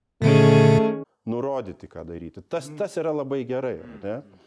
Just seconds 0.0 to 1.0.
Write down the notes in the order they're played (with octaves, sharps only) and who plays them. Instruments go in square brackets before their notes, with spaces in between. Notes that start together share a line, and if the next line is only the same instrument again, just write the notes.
[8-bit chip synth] A#2 D3 [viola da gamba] D#3 C#4 G#4 [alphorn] A3